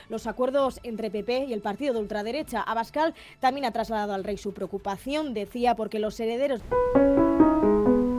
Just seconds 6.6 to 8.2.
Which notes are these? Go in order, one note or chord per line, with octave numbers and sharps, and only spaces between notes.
B4
C#4
E4
D#4
G#3
B3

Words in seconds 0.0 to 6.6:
los acuerdos entre PP y el partido de ultraderecha. Abascal también ha trasladado al rey su preocupación, decía, porque los herederos